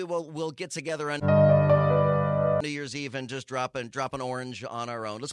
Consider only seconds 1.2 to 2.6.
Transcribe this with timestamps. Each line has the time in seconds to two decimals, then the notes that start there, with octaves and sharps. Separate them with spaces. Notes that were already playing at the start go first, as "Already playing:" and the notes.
Already playing: G2 D3 G3 D4
1.28 D#5
1.49 D5
1.70 D5
1.90 B4